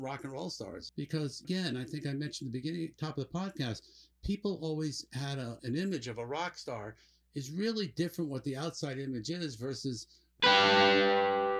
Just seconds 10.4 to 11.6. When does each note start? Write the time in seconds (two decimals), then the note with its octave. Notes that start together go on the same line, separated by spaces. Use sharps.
10.43 G4 B4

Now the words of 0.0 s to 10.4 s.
rock and roll stars. Because again, I think I mentioned the beginning, top of the podcast, people always had a, an image of a rock star is really different what the outside image is versus